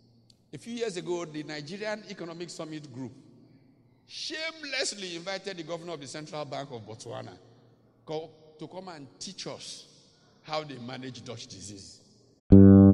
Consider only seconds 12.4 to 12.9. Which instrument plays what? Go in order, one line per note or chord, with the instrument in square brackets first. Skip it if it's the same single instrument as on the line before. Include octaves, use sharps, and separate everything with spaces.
[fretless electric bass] G2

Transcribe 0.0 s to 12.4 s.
A few years ago, the Nigerian Economic Summit Group shamelessly invited the governor of the Central Bank of Botswana to come and teach us how they manage Dutch disease,